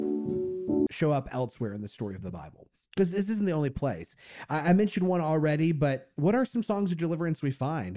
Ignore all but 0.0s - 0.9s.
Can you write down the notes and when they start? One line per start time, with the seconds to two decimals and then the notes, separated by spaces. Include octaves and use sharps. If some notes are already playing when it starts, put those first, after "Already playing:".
Already playing: A3 D4 F#4
0.25 F#3
0.67 A3 D4 F#4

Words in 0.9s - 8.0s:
show up elsewhere in the story of the Bible? Because this isn't the only place. I, I mentioned one already, but what are some songs of deliverance we find?